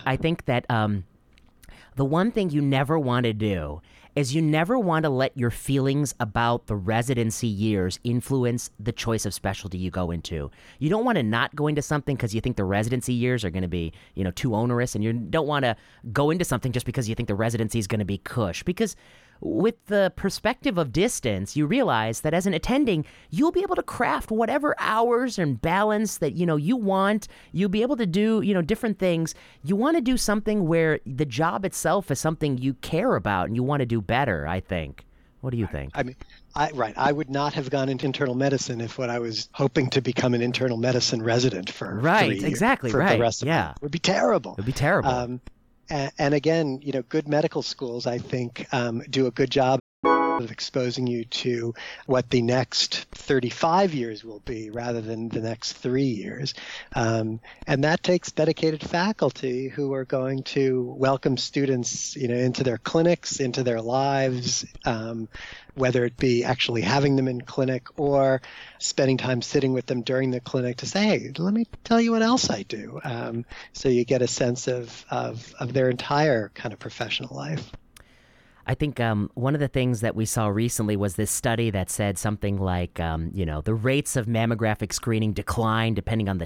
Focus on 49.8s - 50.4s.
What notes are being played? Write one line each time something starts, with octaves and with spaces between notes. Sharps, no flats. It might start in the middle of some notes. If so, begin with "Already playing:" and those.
C#4 E4 G#4 B4 C#6